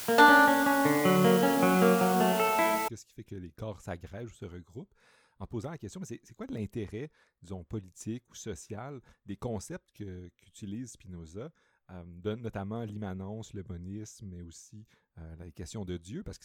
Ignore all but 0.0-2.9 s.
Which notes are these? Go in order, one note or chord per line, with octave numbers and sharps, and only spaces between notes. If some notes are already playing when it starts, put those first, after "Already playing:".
A#3
D4
C#4
C#4
C#4
D3
F#3
A#3
C#4
F#3
A#3
F#3
A3
A4
E4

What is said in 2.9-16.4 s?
ce qui fait que les corps s'agrègent ou se regroupent, en posant la question, c'est quoi l'intérêt, disons, politique ou social des concepts qu'utilise Spinoza euh, notamment l'immanence, le monisme, mais aussi euh, la question de Dieu, parce que